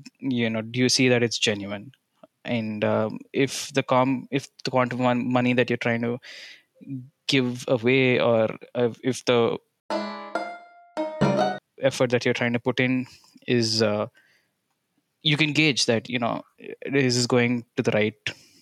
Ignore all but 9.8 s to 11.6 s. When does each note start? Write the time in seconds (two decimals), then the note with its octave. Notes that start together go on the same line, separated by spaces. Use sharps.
9.90 G#3 D4 E4
10.35 F5
10.97 D#4
11.21 C#3 G3 F4 A#4 D5
11.37 D#5 E5 F#5